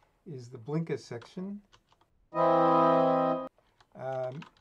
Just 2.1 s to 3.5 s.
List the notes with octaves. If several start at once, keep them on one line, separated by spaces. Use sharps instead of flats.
E3 C4 E4 D#5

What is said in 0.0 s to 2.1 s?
is the Blinka section.